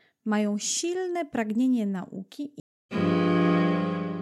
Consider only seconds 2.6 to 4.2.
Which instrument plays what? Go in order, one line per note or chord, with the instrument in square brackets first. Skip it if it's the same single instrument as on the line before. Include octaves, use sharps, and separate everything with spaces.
[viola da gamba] G2 F3 G#3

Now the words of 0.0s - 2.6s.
mają silne pragnienie nauki